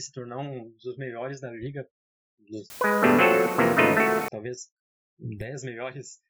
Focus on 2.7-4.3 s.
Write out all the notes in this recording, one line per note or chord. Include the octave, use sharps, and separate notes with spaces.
G#3 B4
E2 G2 B2 G3 A3 D4
F#3 C4 F4 F#4 A4
F2 C3 E3 A#3
G#1 C#3 A3 D#4 F4 B4
A3 F#4